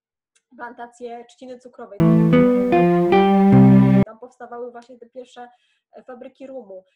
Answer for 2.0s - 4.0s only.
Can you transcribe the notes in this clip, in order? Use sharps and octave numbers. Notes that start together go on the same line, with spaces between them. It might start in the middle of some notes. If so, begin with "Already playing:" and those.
Already playing: E3 A3
G3 B3
F3 F4
G3 G4
C3